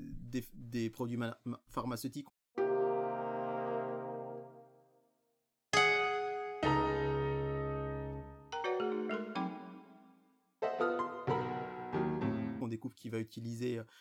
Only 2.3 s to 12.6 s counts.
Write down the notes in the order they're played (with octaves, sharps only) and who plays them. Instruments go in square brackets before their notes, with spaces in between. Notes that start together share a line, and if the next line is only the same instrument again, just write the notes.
[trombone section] C3 D#3 A#3 [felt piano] G4
[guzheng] G#4 F#5
[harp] C#2 B4 [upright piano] D#4 A4 A#5
[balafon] A#4 G5 A#5
F#4 B4 C#5 D5 F#5
A3 G#4
D#4
G#3 A4 A#4 C6
F#3 C4 D#4 G5 B5 D6
[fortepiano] A4 C5 D#5 E5 F#5
B3 F4 A4 B4 D#6 F6
C6
B1 A4 A#4 B5
D#2 D#3 F#3
F2 A2